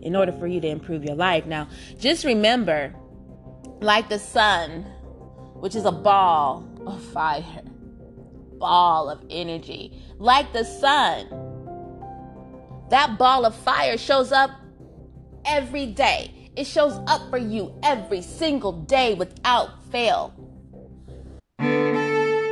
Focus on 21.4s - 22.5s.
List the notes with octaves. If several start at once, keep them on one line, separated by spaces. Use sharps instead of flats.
D3 B3
A4